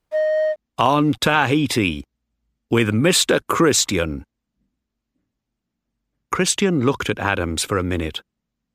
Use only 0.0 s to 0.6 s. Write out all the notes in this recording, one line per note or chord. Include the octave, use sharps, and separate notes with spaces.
D#5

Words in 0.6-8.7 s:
on Tahiti with Mr. Christian. Christian looked at Adams for a minute,